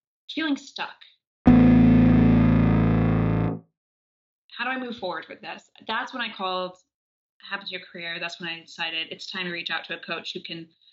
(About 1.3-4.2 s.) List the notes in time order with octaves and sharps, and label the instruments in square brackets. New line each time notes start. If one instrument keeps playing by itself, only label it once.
[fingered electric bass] A1 B3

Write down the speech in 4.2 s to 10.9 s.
How do I move forward with this? That's when I called Happen to Your Career. That's when I decided it's time to reach out to a coach who can